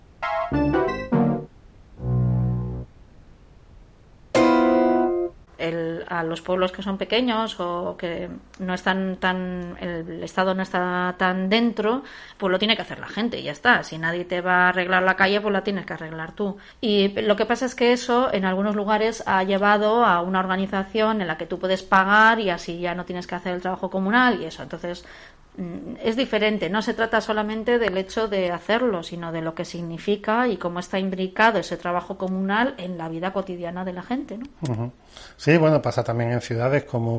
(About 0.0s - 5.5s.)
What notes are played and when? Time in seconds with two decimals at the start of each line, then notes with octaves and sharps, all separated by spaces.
0.23 E5 F5 G#5 A#5 C6 C#6
0.52 C#2 D3 D4 A5 E7
0.73 E4 F#4 G4 B4 C5 F#5
0.87 G#1 C5 B6 E7
1.12 D3 D#3 F#3 A#3 B3
1.98 B1
4.35 B3 E4 F4 C5 D#5